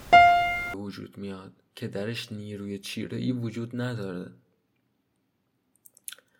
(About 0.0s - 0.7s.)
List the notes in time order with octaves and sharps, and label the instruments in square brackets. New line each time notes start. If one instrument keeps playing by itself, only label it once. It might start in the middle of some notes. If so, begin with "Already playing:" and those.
[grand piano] F5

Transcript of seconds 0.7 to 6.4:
وجود میاد که درش نیروی چیره ای وجود نداره.